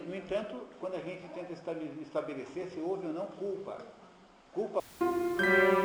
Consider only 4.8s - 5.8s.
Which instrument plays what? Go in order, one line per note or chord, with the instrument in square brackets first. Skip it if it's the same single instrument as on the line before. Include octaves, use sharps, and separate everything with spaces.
[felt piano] F4
[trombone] F#3 [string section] G3 [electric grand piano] G6 B6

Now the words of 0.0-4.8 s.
No entanto, quando a gente tenta estabelecer se houve ou não culpa, culpa